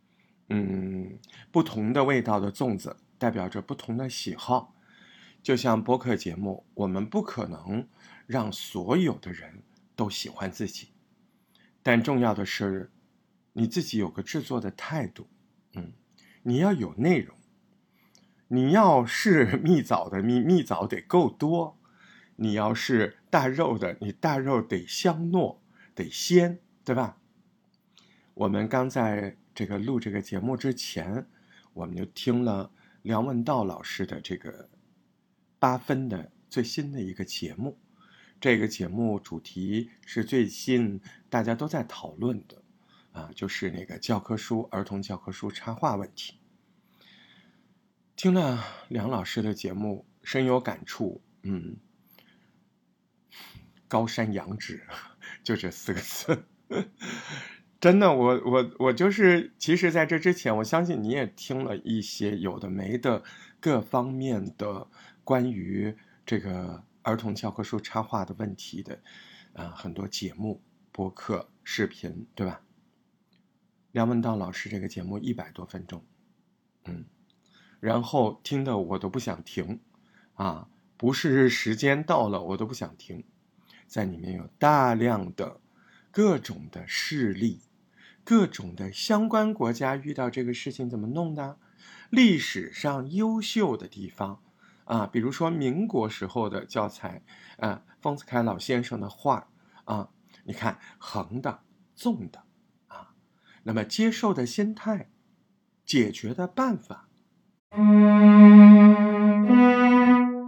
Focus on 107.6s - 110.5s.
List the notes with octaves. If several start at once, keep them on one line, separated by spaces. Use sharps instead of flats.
G#3
B3